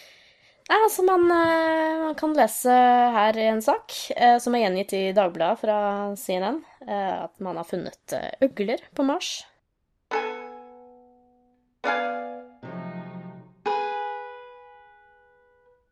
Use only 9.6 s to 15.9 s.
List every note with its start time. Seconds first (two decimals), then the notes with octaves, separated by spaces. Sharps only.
10.11 B3 A4 G#5
11.84 B3 D5 F5 G#5
12.63 C3 F3 F#3 A3 D#4
13.66 G#4 B4